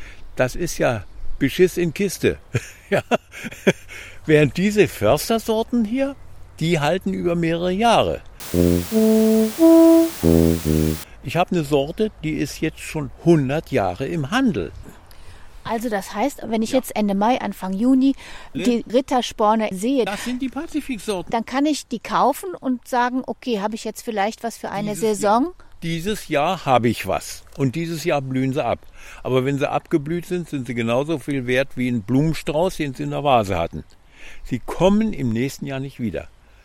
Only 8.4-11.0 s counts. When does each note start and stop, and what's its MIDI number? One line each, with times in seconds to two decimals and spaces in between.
8.54 8.78 41
8.93 9.45 57
9.60 10.04 64
10.23 10.54 40
10.65 10.91 39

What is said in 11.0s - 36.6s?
Ich habe eine Sorte, die ist jetzt schon 100 Jahre im Handel. Also das heißt, wenn ich ja. jetzt Ende Mai, Anfang Juni die Rittersporne sehe, das sind die Pazifiksorten. Dann kann ich die kaufen und sagen, okay, habe ich jetzt vielleicht was für eine Dieses Saison? Jahr, dieses Jahr habe ich was und dieses Jahr blühen sie ab. Aber wenn sie abgeblüht sind, sind sie genauso viel wert wie ein Blumenstrauß, den sie in der Vase hatten. Sie kommen im nächsten Jahr nicht wieder.